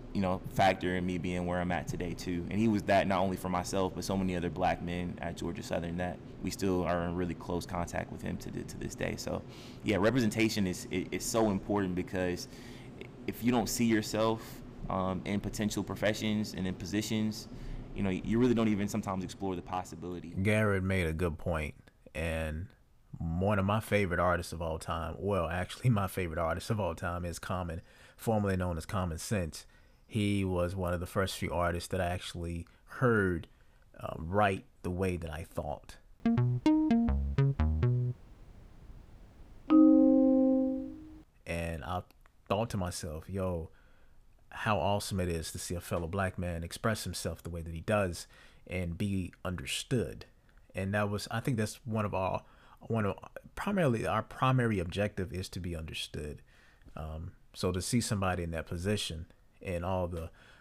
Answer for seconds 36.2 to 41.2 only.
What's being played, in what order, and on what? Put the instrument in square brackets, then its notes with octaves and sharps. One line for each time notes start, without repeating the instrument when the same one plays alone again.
[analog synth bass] A#3
B2
D#4
A#3
C#2
C#3
D#2
B2
[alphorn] C4 [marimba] D#4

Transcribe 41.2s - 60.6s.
and I thought to myself, "Yo, how awesome it is to see a fellow black man express himself the way that he does and be understood." And that was, I think, that's one of our one of primarily our primary objective is to be understood. Um, so to see somebody in that position and all the